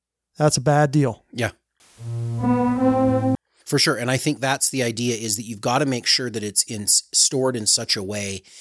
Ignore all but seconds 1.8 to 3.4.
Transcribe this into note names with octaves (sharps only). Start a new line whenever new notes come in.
A#2
B3
A2 C4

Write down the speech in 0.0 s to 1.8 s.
That's a bad deal. Yeah,